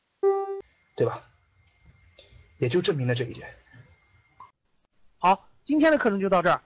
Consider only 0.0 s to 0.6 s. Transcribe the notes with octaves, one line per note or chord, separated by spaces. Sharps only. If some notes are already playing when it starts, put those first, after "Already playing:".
G4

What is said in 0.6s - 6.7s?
对吧？也就证明了这一点。好，今天的课程就到这儿。